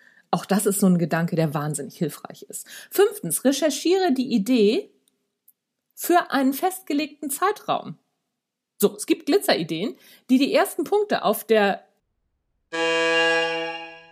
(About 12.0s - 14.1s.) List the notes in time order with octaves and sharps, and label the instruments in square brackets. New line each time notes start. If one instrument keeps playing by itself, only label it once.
[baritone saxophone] E3 [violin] G#5 F7